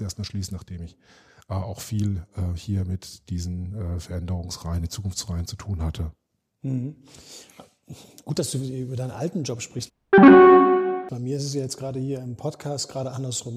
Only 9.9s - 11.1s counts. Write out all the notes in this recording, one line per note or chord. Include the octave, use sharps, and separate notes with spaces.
G4
G3
C#4
F#4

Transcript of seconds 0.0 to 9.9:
erstmal schließt, nachdem ich auch viel äh, hier mit diesen äh, Veränderungsreihen, Zukunftsreihen zu tun hatte. Mhm. Gut, dass du über deinen alten Job sprichst.